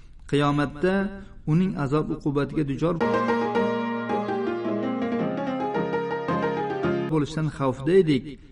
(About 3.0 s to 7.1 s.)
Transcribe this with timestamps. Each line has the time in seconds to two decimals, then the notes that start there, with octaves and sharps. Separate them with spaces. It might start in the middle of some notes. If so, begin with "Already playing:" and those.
3.01 A#2 G#3 A#4
3.14 C5
3.28 A#4
3.41 G#4
3.55 A#2 G#3 A#4
4.09 A#2 G#3 G#4
4.28 G4
4.47 F4
4.65 A#2 G#3 E4
4.83 C4
5.02 A#3
5.12 A#3
5.19 C#3 F3 G#3 C4
5.37 C#4
5.47 C4
5.60 G#4
5.74 C#3 F3 G#3 A#4
5.93 A#4
6.11 A#4
6.28 C#3 F3 G#3 C5
6.42 A#4
6.57 G#4
6.70 G4
6.83 C#3 F3 G#3 F4